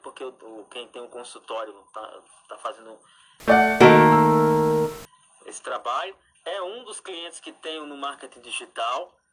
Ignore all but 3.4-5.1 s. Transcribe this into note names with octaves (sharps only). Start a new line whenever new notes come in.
A3 D5 F#5
D#3 A3 A#3 F#4 A4
E6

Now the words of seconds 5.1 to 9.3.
esse trabalho. É um dos clientes que tenho no marketing digital.